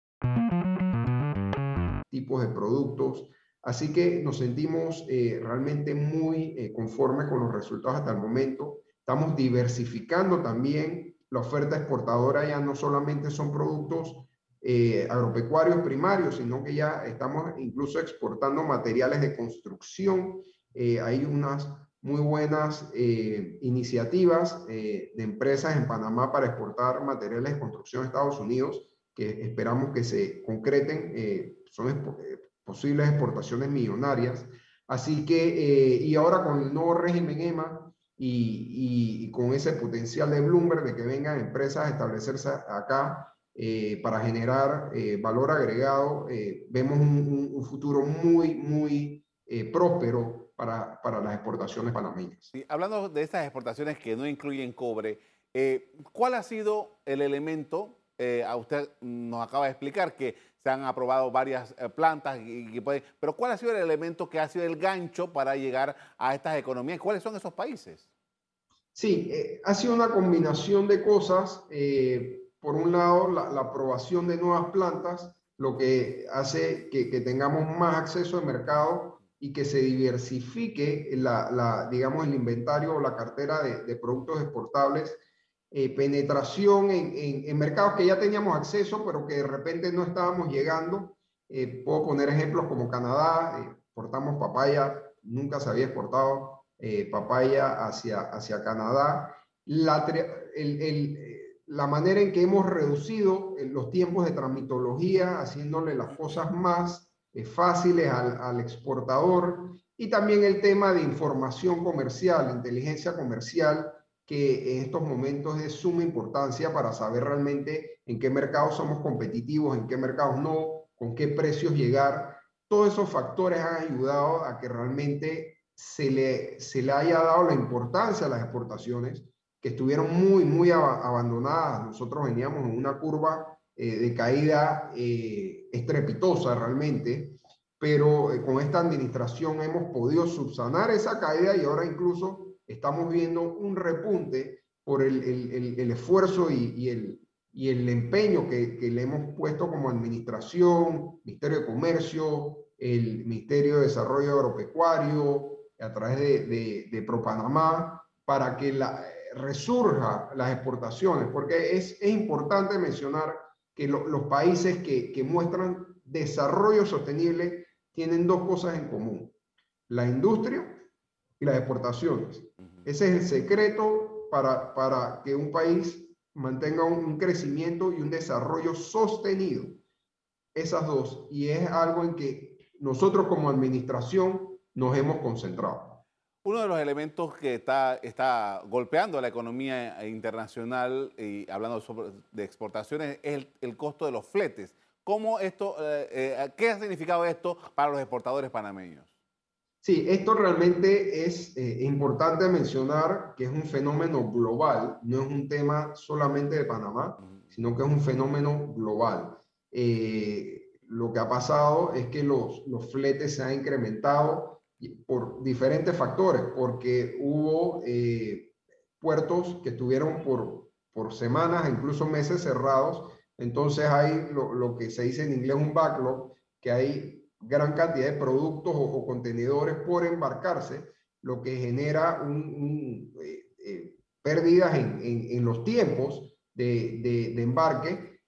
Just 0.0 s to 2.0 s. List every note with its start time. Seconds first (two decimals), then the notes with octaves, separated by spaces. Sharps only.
0.24 B2
0.36 A#3
0.51 F3
0.64 F#3
0.80 F#3
0.93 A#2
1.07 B2
1.20 D3
1.35 G2
1.57 C#3
1.76 F2
1.88 G1